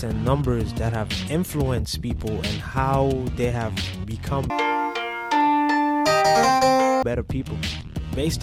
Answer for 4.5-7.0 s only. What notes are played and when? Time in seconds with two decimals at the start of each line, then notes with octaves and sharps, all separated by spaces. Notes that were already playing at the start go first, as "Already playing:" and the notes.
Already playing: D4 F4
4.59 A#3
4.95 A#3
5.31 D4
5.69 A5
6.06 D#4 G4
6.25 D#4
6.35 A#3
6.43 C4 G5
6.62 C4
6.79 A#3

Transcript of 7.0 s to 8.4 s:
better people based